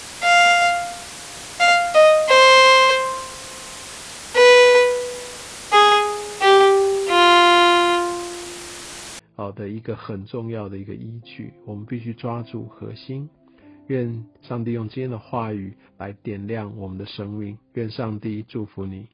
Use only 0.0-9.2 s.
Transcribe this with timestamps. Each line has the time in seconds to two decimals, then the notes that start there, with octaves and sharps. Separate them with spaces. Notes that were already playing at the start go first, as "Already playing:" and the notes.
0.23 F5
1.60 F5
1.94 D#5
2.29 C5
4.35 B4
5.73 G#4
6.42 G4
7.10 F4